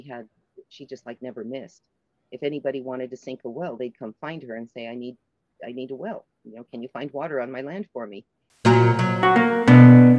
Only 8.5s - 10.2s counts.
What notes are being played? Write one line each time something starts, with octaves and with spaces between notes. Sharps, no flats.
A#2 F#3 F#4
F#3
F#4
A#3
B2 B3 D4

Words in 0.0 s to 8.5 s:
had she just like never missed. If anybody wanted to sink a well, they'd come find her and say, "I need, I need a well. You know, can you find water on my land for me?"